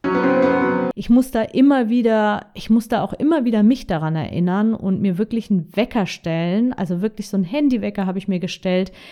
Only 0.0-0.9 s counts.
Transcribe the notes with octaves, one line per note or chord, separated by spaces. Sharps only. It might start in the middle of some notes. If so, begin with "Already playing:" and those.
F#3 C#4
B3
C#3 C4
F#3 B3
F#3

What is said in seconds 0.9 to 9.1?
Ich muss da immer wieder, ich muss da auch immer wieder mich daran erinnern und mir wirklich einen Wecker stellen. Also wirklich so einen Handywecker habe ich mir gestellt,